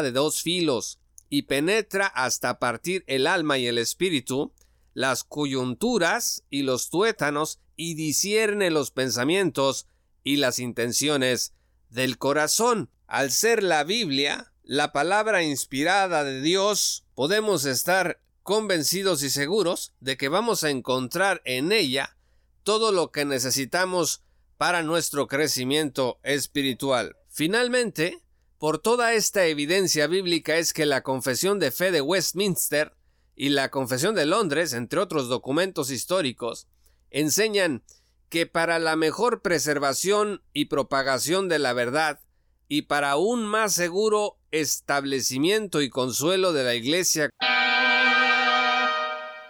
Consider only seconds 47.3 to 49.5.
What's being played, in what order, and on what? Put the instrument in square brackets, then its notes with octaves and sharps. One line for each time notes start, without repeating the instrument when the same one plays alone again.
[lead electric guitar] B3 [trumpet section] A#4 D#5 [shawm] G5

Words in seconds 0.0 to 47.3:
de dos filos, y penetra hasta partir el alma y el espíritu, las coyunturas y los tuétanos, y discierne los pensamientos y las intenciones del corazón. Al ser la Biblia, la palabra inspirada de Dios, podemos estar convencidos y seguros de que vamos a encontrar en ella todo lo que necesitamos para nuestro crecimiento espiritual. Finalmente, por toda esta evidencia bíblica es que la Confesión de Fe de Westminster y la Confesión de Londres, entre otros documentos históricos, enseñan que para la mejor preservación y propagación de la verdad, y para un más seguro establecimiento y consuelo de la Iglesia